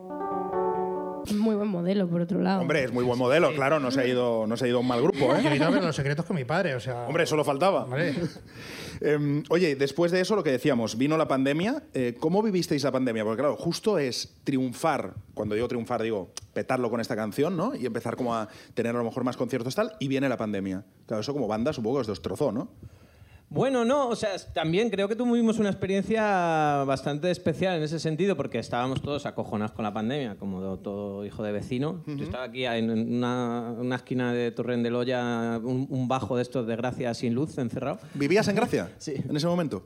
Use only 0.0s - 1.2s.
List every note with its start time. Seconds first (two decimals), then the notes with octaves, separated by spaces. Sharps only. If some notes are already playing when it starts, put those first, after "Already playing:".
Already playing: F#3
0.10 D4
0.20 G4
0.31 F#3
0.53 F#3 F#4 A4
0.75 F#3
0.96 D4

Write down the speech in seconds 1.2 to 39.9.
Muy buen modelo, por otro lado. Hombre, es muy buen modelo, claro, no se ha ido, no se ha ido a un mal grupo, Yo he ¿eh? ido a ver los secretos con mi padre, o sea... Hombre, solo faltaba. Hombre. Eh, oye, después de eso, lo que decíamos, vino la pandemia. Eh, ¿Cómo vivisteis la pandemia? Porque claro, justo es triunfar, cuando digo triunfar, digo petarlo con esta canción, ¿no? Y empezar como a tener a lo mejor más conciertos tal, y viene la pandemia. Claro, eso como banda supongo que os destrozó, ¿no? Bueno, no, o sea, también creo que tuvimos una experiencia bastante especial en ese sentido, porque estábamos todos acojonados con la pandemia, como do- todo hijo de vecino. Yo estaba aquí en una, una esquina de Torrent de Loya, un, un bajo de estos de Gracia sin luz, encerrado. ¿Vivías en Gracia? Sí. En ese momento.